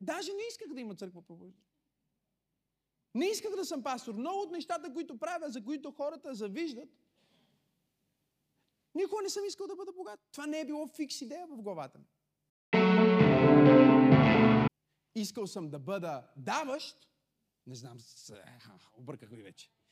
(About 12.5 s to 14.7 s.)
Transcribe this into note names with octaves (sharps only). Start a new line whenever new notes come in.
F#3 A3
A3
D2 C3
D3
C3 C4
A3
D2 B2
A2
B2 A3